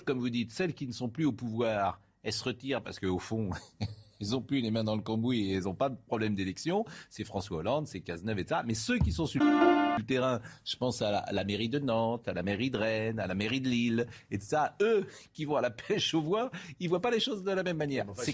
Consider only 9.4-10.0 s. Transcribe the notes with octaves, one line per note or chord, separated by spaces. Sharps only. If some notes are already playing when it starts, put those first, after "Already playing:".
Already playing: D4 F4
F4